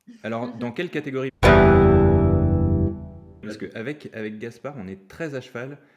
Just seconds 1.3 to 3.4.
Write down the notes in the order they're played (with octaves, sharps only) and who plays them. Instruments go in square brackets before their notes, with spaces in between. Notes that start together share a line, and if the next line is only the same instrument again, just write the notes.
[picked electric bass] F#1 E2 [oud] G2 E3 G3